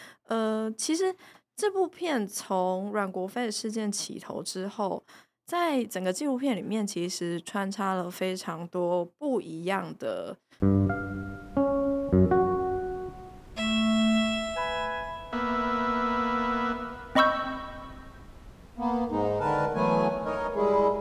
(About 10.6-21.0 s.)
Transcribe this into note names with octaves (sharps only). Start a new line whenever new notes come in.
G2
F5
C#4
F#2
F#4
A3 E5
B4 G#5 B5
A#3 B3 E5
C4 D#5 B5 C#6 E6 G6
A#3 B3
G#2 G#3 D#4
D3 D#3 A#4 B4 A5
E3 F#3 A3 B3 G#5
D#4 A#4 C#5 D#5
G3 G#3 E4 G#4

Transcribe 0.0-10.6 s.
呃，其实这部片从阮国飞的事件起头之后，在整个纪录片里面，其实穿插了非常多不一样的。